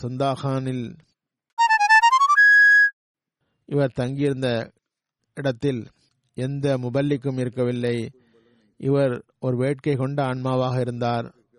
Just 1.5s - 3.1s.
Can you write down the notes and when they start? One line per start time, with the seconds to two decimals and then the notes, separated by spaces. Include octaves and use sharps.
1.59 A#5
1.69 A5
1.79 G#5
1.89 A5
2.02 A#5
2.11 C6
2.19 C#6
2.28 D6
2.37 G#6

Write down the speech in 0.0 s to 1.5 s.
சந்தாகானில்